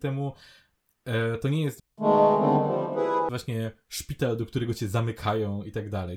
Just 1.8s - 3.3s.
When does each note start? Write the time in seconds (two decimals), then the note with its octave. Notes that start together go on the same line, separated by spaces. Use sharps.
2.00 B2 D#3 G#3 A3
2.38 D3 D#3 G3 A3 C4
2.66 F3 G3
2.95 E4 G#4 B4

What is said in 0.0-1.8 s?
temu to nie jest